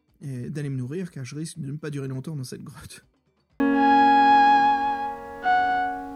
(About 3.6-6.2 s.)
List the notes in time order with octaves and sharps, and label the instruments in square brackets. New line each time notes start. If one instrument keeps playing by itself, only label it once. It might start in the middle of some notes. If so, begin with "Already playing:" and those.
Already playing: [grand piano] A#3 C#4
[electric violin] G#5
F#5